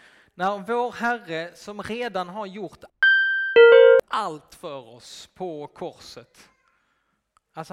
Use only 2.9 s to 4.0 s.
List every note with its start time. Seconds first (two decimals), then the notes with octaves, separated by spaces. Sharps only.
3.03 G6
3.56 A#4
3.72 C5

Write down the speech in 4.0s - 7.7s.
allt för oss på korset, Alltså